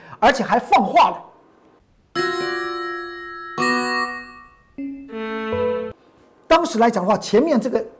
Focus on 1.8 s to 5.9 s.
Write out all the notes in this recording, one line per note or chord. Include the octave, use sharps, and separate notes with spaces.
F4 F#4 E6 G#6 A#6
D5
B3 F#4 C#6 D6 A#6
C#4
A3
F#2 B4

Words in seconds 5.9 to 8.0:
当时来讲的话，前面这个